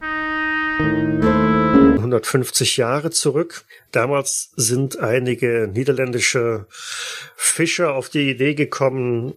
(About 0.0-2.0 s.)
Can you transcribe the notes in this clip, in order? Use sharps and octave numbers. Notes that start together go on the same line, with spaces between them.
D#4
A2 D#3
D#2 A3 E4 A4 C5
D2 C#3 G#3 A#3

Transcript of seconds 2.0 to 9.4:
150 Jahre zurück. Damals sind einige niederländische Fischer auf die Idee gekommen,